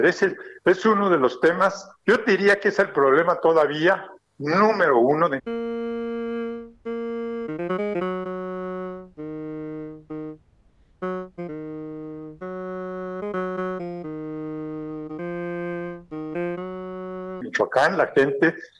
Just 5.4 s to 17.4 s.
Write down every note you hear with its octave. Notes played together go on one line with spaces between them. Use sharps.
A#3
A#3
D#3
F3
F#3
G#3
F3
F#3
F#3
D#3
D#3
F#3
F3
D#3
F#3
G#3
F#3
F#3
F3
D#3
D#3
F3
D#3
F3
F#3